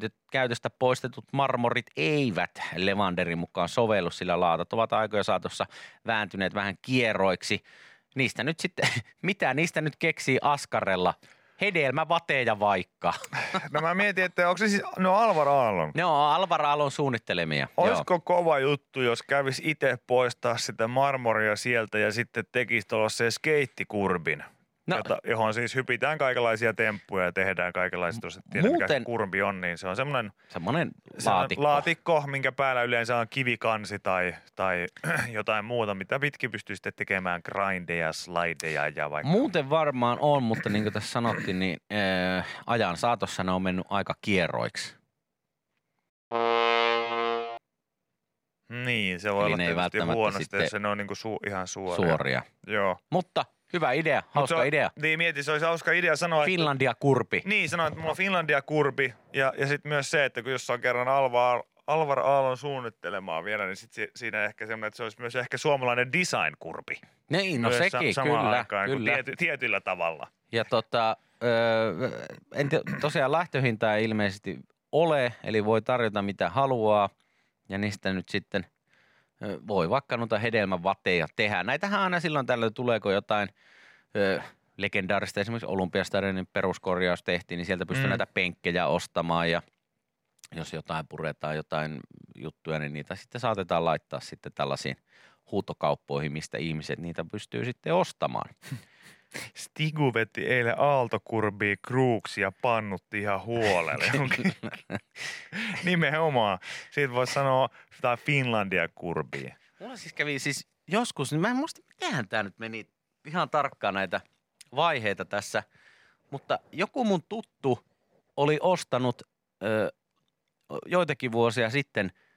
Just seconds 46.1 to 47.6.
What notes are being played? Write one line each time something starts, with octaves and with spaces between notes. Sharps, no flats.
A#2
A#2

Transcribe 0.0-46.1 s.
käytöstä poistetut marmorit eivät Levanderin mukaan sovellu, sillä laatat ovat aikoja saatossa vääntyneet vähän kierroiksi. Niistä nyt sitten, mitä niistä nyt keksii askarella? Hedelmä, vateja vaikka. No mä mietin, että onko se siis, no Alvar Aallon. Ne on Alvar Aallon suunnittelemia. Olisiko Joo. kova juttu, jos kävis itse poistaa sitä marmoria sieltä ja sitten tekisi tuollaisen skeittikurbin, No. jota, johon siis hypitään kaikenlaisia temppuja ja tehdään kaikenlaisia, jos et tiedä mikä Muuten- se kurbi on, niin se on semmoinen Semmoinen laatikko. laatikko. minkä päällä yleensä on kivikansi tai, tai jotain muuta, mitä pitkin pystyy sitten tekemään grindeja, slideja ja vaikka... Muuten varmaan on, mutta niin kuin tässä sanottiin, niin äh, ajan saatossa ne on mennyt aika kierroiksi.